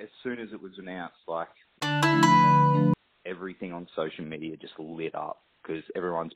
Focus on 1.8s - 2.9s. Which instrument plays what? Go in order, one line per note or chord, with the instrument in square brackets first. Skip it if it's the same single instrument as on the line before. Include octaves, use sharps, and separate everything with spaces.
[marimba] D3 [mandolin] D4
[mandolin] E4
[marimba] F3 A3 D4
[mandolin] B4
[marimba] D3
F3 A3 D4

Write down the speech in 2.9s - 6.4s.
everything on social media just lit up because everyone's